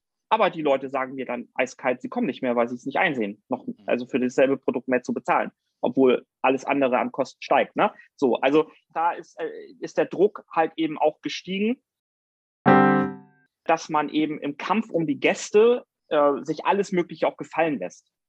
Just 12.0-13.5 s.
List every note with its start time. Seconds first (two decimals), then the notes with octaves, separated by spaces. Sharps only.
12.66 D3 G3 C4 G4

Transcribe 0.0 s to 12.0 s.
Aber die Leute sagen mir dann eiskalt, sie kommen nicht mehr, weil sie es nicht einsehen, noch, mhm. also für dasselbe Produkt mehr zu bezahlen, obwohl alles andere an Kosten steigt. Ne? So, also da ist, äh, ist der Druck halt eben auch gestiegen,